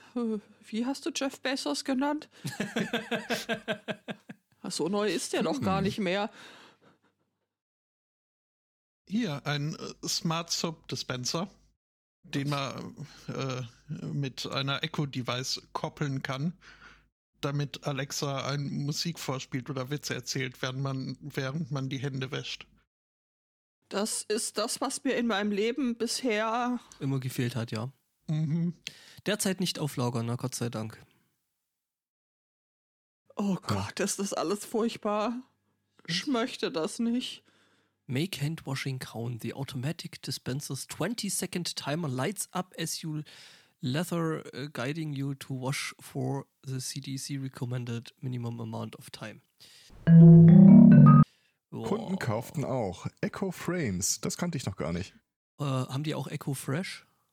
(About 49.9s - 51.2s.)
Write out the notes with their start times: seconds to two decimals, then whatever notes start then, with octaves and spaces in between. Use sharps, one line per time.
50.07 E3
50.20 F4
50.33 G#2
50.48 G3
50.68 A#3
50.92 D3
51.06 D#6